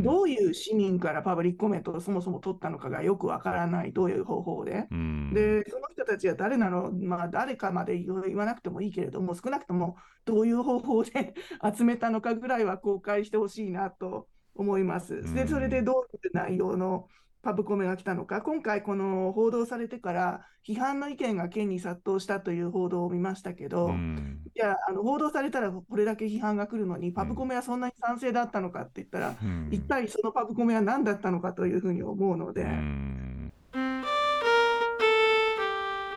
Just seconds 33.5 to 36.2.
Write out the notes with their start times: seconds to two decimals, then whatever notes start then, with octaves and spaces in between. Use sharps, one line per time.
33.74 C4
34.04 D5
34.43 A#4
35.00 A4
35.59 G4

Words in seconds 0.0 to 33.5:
どういう市民からパブリックコメントをそもそも取ったのかがよくわからない、どういう方法で。うん。で、その人たちは誰なの、まあ、誰かまで言わなくてもいいけれども、少なくともどういう方法で集めたのかぐらいは公開してほしいなと思います。うん。で、それでどういう内容のパブコメが来たのか、今回、この報道されてから、批判の意見が県に殺到したという報道を見ましたけど、うん。いや、あの報道されたらこれだけ批判が来るのに、パブコメはそんなに賛成だったのかって言ったら、うん。一体そのパブコメは何だったのかというふうに思うので、うん。